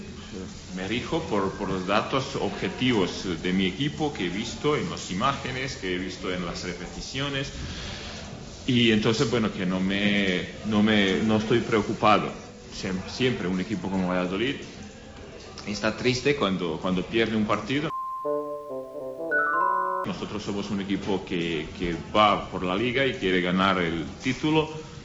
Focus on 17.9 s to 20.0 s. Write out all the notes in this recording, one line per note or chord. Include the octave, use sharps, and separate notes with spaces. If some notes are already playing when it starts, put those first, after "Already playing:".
Already playing: C6
D3
C3
D3
C3
E3
D3 F#6
E6
D6
E3 C6
F#3 B5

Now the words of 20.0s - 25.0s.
Nosotros somos un equipo que, que va por la liga y quiere ganar el título.